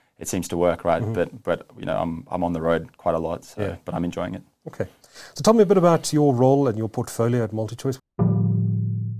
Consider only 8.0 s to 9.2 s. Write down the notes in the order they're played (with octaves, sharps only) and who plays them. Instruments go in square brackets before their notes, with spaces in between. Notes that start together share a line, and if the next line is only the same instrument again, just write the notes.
[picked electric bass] A2 D3 F3 G3